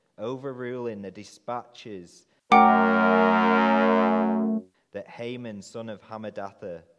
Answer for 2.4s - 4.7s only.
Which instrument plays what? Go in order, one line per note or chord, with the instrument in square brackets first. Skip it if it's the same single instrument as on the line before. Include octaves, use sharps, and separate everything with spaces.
[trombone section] F#2 [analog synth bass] A3 [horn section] A#4 [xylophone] F#5 G5 D6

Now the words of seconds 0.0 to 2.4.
overruling the dispatches